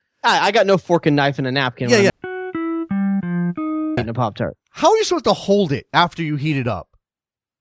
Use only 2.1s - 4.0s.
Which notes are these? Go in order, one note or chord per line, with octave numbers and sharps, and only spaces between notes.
F#4
E4
G3
F3
D#4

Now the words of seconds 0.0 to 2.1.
I, I got no fork and knife and a napkin Yeah, when yeah.